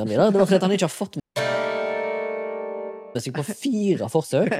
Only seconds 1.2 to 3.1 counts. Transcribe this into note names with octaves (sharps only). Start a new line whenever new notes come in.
G3 A3 A#3 D#4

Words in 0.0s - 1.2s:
Jan Vidar, det var fordi han ikke har fått